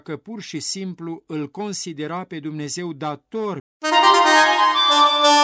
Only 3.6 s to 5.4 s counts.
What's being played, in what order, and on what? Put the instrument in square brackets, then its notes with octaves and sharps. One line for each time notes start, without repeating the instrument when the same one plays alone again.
[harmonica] D#4
[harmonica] F4 [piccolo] A#5
[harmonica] G4 [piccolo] C6
[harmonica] F4
[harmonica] D#4 [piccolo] A#5
[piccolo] G#5
G#5
C6
D6
[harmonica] D4
D4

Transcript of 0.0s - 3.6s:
că pur și simplu îl considera pe Dumnezeu dator